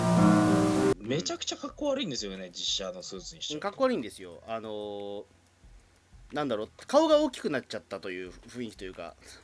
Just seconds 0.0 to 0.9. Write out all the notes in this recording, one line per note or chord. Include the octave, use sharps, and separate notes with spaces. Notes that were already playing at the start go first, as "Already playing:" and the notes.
Already playing: A#1
G#2
G3
C3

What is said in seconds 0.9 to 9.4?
めちゃくちゃかっこ悪いんですよね、実写のスーツにしては。かっこ悪いんですよあのーなんだろう顔が大きくなっちゃったという雰囲気というか